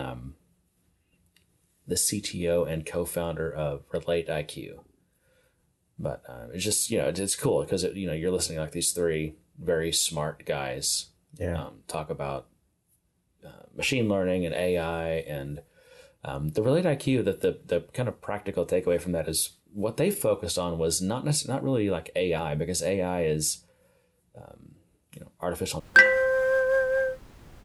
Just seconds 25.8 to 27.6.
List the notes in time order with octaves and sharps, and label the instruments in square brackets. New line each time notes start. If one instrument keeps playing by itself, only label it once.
[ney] C5 [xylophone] G6 B6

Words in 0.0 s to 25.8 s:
um, the CTO and co-founder of RelateIQ. But uh, it's just you know it's cool because it, you know you're listening to like these three very smart guys Yeah. um, talk about uh, machine learning and AI and um, the RelateIQ. That the the kind of practical takeaway from that is what they focused on was not necess- not really like AI because AI is um, you know artificial